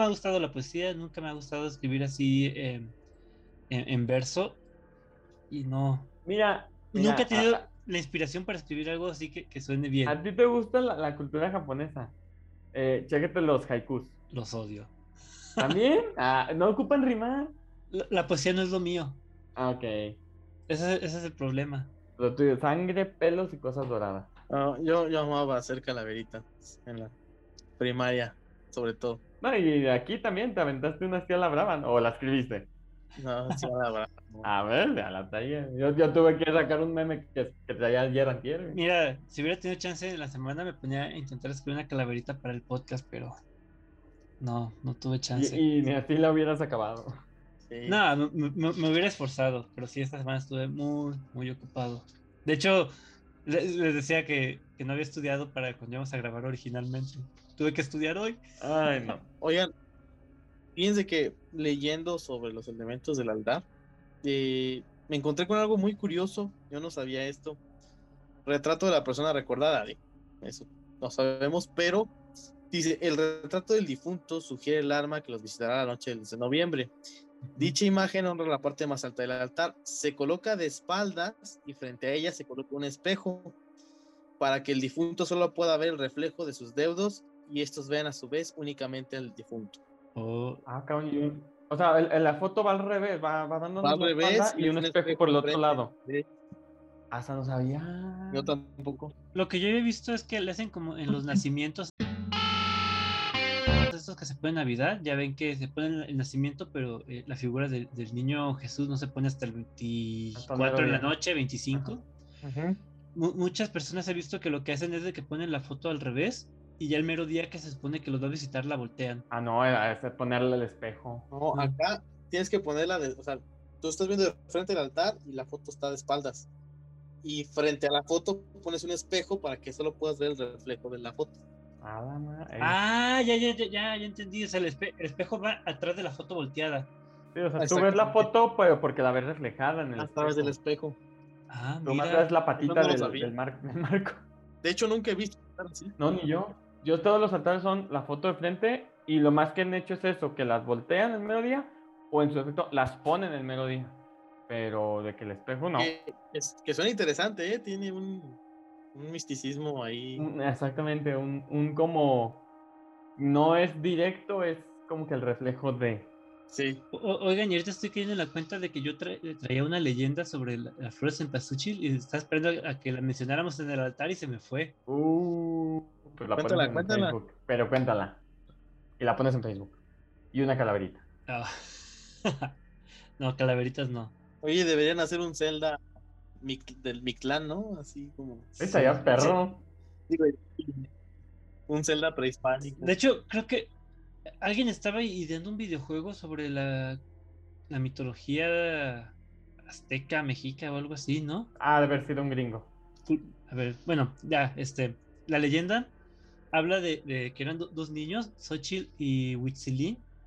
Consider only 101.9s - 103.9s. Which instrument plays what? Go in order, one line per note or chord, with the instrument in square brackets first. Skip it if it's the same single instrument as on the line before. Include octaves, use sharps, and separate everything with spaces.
[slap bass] F#2 G#3 A3
[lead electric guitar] G#4 A4
[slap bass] G2 [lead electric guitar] C4
[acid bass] D2 [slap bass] A#2 A3